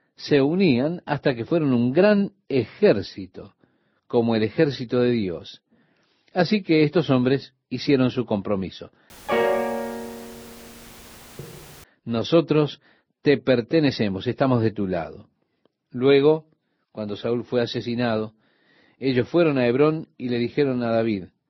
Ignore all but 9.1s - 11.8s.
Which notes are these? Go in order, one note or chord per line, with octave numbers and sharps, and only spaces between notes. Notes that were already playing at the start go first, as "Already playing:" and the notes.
A#3 F#4 C#5 D5 G#5